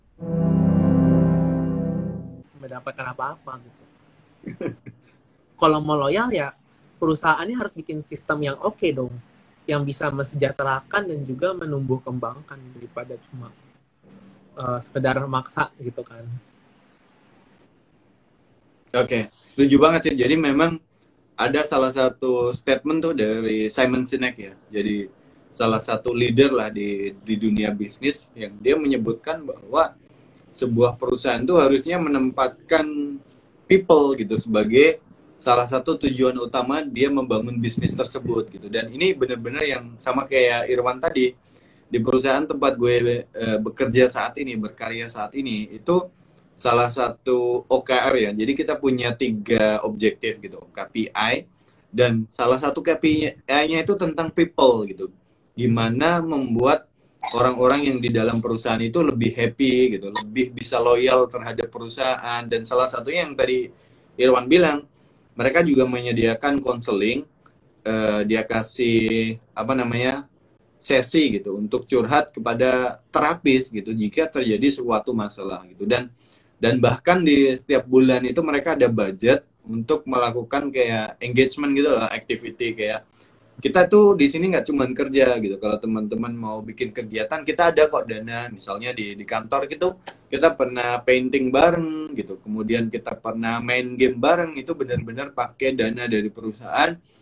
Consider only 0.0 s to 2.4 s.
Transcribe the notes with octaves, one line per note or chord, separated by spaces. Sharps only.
B1 F#2 E3 G3 C4